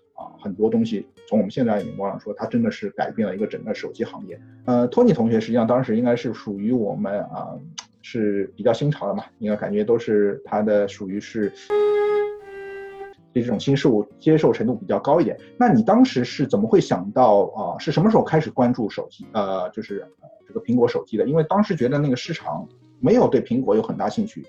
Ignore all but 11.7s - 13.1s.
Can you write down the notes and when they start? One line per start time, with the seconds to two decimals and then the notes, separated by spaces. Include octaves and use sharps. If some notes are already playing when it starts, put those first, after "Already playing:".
Already playing: G#4
12.43 G4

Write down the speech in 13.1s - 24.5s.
对这种新事物接受程度比较高一点。那你当时是怎么会想到啊？是什么时候开始关注手机？呃，就是这个苹果手机的？因为当时觉得那个市场没有对苹果有很大兴趣。